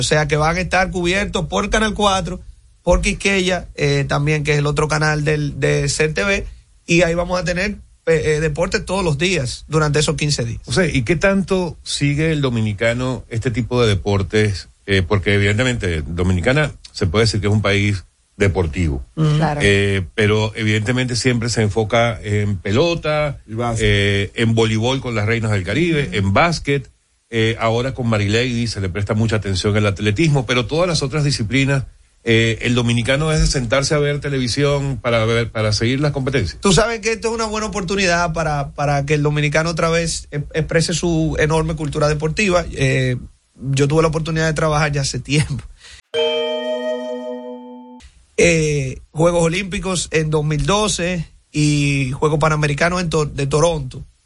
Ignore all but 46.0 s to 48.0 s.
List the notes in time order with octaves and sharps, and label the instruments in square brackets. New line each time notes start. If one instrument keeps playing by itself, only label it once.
[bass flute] B3 [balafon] A#4 [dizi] D#5 [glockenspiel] A5 D7 G7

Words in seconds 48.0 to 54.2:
Eh, Juegos Olímpicos en 2012 y Juegos Panamericanos en de Toronto.